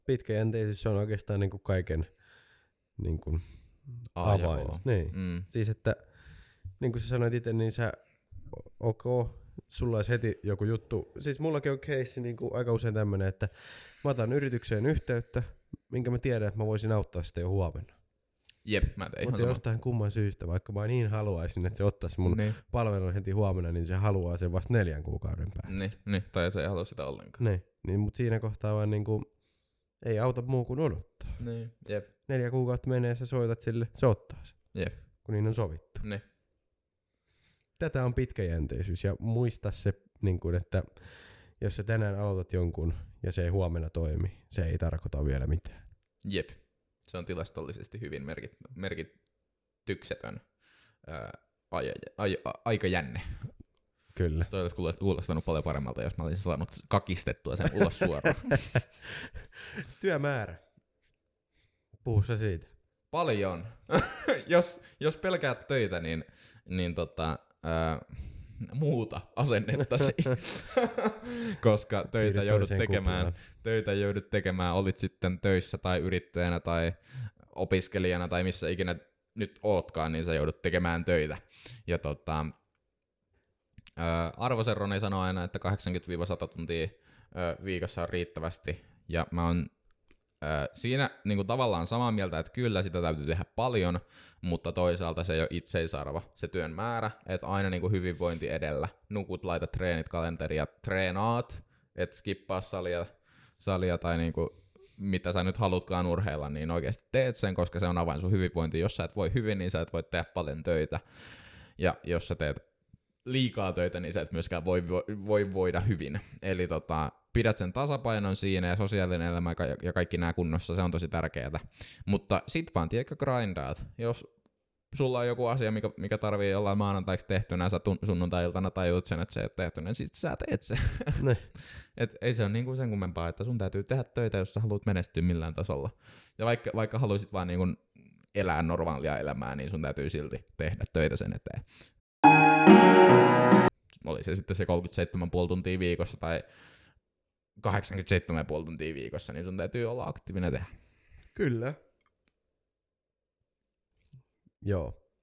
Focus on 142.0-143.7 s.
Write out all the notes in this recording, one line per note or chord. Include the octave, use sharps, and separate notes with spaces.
D#3 G#5
F#3 A#3
B2
F#3